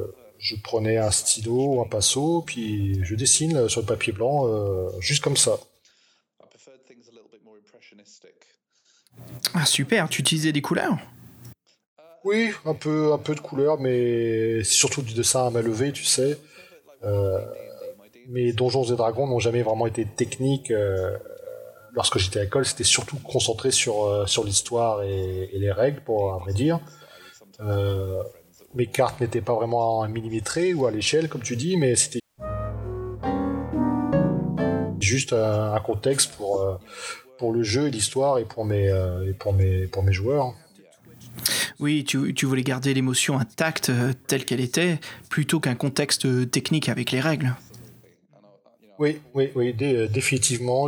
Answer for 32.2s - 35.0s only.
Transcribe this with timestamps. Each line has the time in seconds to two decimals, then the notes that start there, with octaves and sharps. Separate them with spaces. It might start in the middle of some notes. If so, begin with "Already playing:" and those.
32.40 B1 G#2 D#5
32.83 F#4
33.23 D#2 A#2 G3 C4 C#4 A#4 B4
33.73 B3 D4 D#4
34.13 C#2 C3 D#3 F#3 C#5
34.58 G2 C4 E4 A4 D5